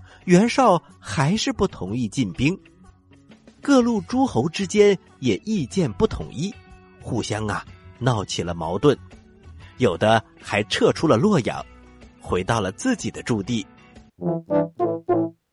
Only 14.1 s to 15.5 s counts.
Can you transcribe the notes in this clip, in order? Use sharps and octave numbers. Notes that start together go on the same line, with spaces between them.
F2 E3
G2 E3 D4
A2 E3 F4
A2 E3 F4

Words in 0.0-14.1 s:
袁绍还是不同意进兵，各路诸侯之间也意见不统一，互相啊闹起了矛盾，有的还撤出了洛阳，回到了自己的驻地。